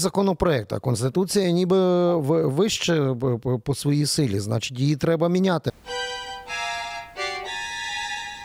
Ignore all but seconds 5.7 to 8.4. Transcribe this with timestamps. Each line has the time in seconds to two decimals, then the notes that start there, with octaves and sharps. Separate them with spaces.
5.86 B4 G5 B5 G6
6.49 F5 G#5 A#5 D6 E6
7.16 F#4 G4 D5 F#5 C7
7.47 G#5 A#5 A6 B6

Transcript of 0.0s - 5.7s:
законопроект, а Конституція ніби вище по своїй силі, значить, її треба міняти.